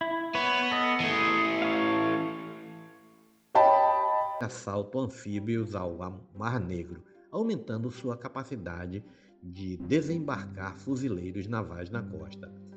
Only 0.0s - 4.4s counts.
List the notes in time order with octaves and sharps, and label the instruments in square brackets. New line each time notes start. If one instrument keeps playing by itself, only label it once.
[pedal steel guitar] E4
[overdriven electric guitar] B3 [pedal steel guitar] B4 C#5
[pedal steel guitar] A4 D#5
[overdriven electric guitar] E3 A3 [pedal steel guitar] G#4
[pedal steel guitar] C#5 F5
[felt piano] C#5 D#5 G5 A5 B5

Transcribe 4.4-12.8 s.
assalto anfíbios ao Mar Negro, aumentando sua capacidade de desembarcar fuzileiros navais na costa.